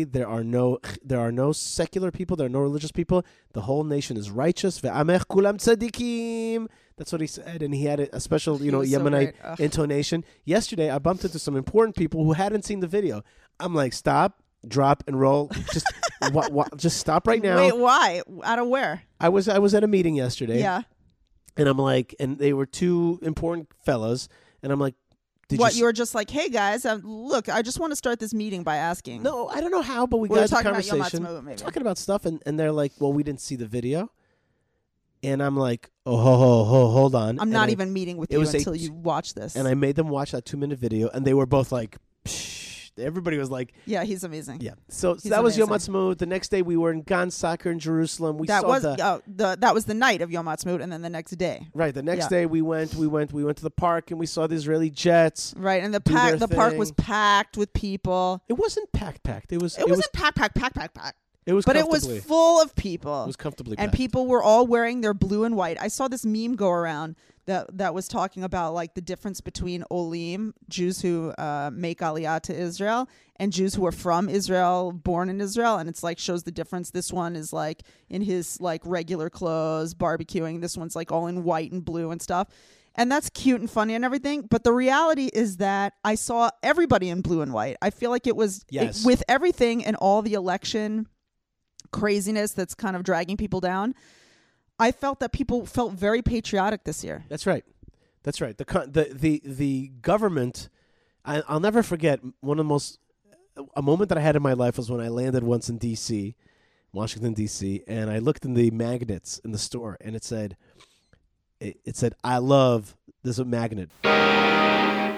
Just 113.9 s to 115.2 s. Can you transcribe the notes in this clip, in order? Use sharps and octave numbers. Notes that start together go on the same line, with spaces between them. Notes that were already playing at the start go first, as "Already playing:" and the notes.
G#3 B3 D#4 G4 A#4 C#5 D#5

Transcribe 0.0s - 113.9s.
There are no there are no secular people. There are no religious people. The whole nation is righteous. Ve'amech kulam tzadikim. That's what he said, and he had a, special, you know, was so Yemenite intonation. Yesterday, I bumped into some important people who hadn't seen the video. I'm like, stop, drop, and roll. Just, wa- wa- just stop right now. Wait, why? Out of where? I was I was at a meeting yesterday, Yeah. And I'm like, and they were two important fellows, and I'm like, did what you? you were just like, hey guys, um, look, I just want to start this meeting by asking. no, I don't know how, but we, We got talking about Yom conversation, Ha'atzmaut, maybe. talking about stuff, and, and they're like, well, we didn't see the video, and I'm like, oh, ho, ho, ho, hold on, I'm And not I- even meeting with it you was a until you watch this. and I made them watch that two minute video, and they were both like. Everybody was like, yeah, he's amazing. yeah. So, so that was Yom amazing. Ha'atzmaut. The next day, we were in Gan Sacher in Jerusalem. We that saw was the, oh, the that was the night of Yom Ha'atzmaut, and then the next day, right. The next Yeah. day, we went, we went, we went to the park, and we saw the Israeli jets. right? And the pack, the park was packed with people. It wasn't packed, packed. It was. It, wasn't packed, packed, packed, packed, packed, It was. but it was full of people. It was comfortably. and packed. people were all wearing their blue and white. I saw this meme go around that that was talking about like the difference between olim, Jews who uh, make aliyah to Israel, and Jews who are from Israel, born in Israel, and it's like shows the difference. This one is like in his like regular clothes, barbecuing. This one's like all in white and blue and stuff. And that's cute and funny and everything, but the reality is that I saw everybody in blue and white. I feel like it was it- with everything and all the election craziness that's kind of dragging people down. I felt that people felt very patriotic this year. That's right. That's right. The the the the government. I, I'll never forget one of the most a moment that I had in my life was when I landed once in D.C., Washington D.C., and I looked in the magnets in the store, and it said, it, it said, "I love." A magnet.